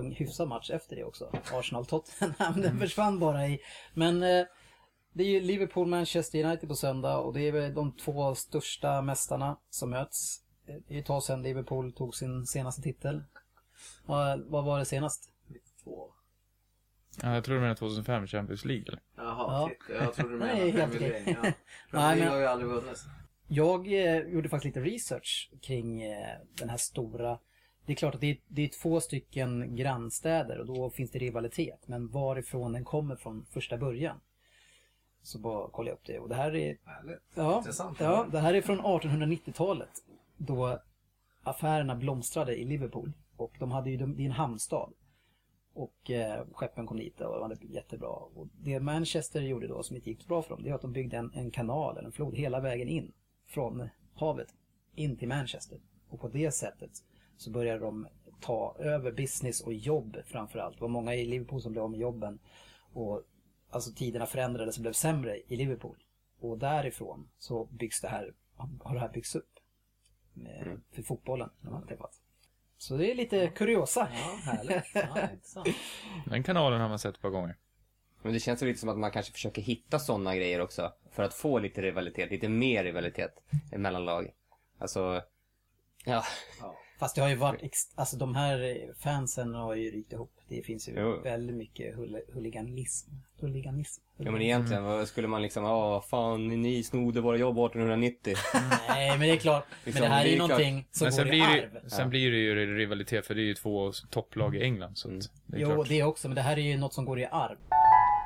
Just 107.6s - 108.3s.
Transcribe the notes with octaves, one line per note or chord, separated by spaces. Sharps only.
F#5 A5
A5
G#5 B5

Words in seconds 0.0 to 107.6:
en hyfsad match efter det också. Arsenal-Tottenham, den försvann bara i... Men eh, det är ju Liverpool-Manchester United på söndag och det är väl de två största mästarna som möts. Det är ett tag sedan Liverpool tog sin senaste titel. Vad, vad var det senast? Ja, jag tror du menar 2005 Champions League eller? Jaha, Ja. titta, jag trodde du Nej, menade Premier. League. Ja. Nej, Premier League men- har ju aldrig vunnit. Jag eh, gjorde faktiskt lite research kring eh, den här stora... Det är klart att det är, det är två stycken grannstäder och då finns det rivalitet. Men varifrån den kommer från första början. Så bara kollade jag upp det. Och det här är... Härligt. Ja, Intressant. ja, det här är från 1890-talet. Då affärerna blomstrade i Liverpool. Och de hade ju, det är en hamnstad. Och eh, skeppen kom dit och det var jättebra. Och det Manchester gjorde då som inte gick så bra för dem, det är att de byggde en, en kanal, eller en flod, hela vägen in från havet in till Manchester. Och på det sättet så började de ta över business och jobb framförallt. Det var många i Liverpool som blev av med jobben. Och alltså tiderna förändrades och blev sämre i Liverpool. Och därifrån så byggs det här, har det här byggts upp. Med, för fotbollen, när man har. Så det är lite kuriosa. Ja, härligt. Ja. Den kanalen har man sett ett par gånger. Men det känns ju lite som att man kanske försöker hitta sådana grejer också. För att få lite rivalitet, lite mer rivalitet mellan lag. Alltså, ja. Fast det har ju varit, alltså de här fansen har ju rykt ihop. Det finns ju Jo. väldigt mycket hull- huliganism. Huliganism. Ja men egentligen, vad skulle man liksom, ja fan ni snodde våra jobb 1890. Nej, men det är klart. Men Liksom, det här är ju någonting som Men går i arv. det, sen blir det ju rivalitet för det är ju två topplag i England. Så att det är Jo, klart. det också. Men det här är ju något som går i arv.